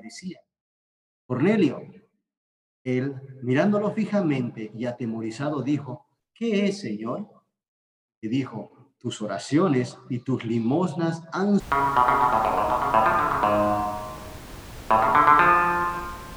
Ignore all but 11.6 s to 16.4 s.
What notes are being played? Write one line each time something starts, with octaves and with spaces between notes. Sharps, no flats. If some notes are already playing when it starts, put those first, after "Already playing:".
C#3
B2
C#3
B2
A2
F#2
G#2
B2
C#3
A2
F3
D3
C#3
G#2
A2
C#3
D3
D3
F3